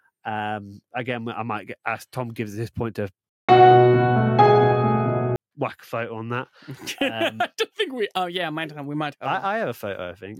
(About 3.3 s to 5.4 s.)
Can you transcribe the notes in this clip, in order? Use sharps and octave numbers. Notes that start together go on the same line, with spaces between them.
B2 F#4 F#5
B2
B2
A3
B2 G#4 G#5
B2
A3
B2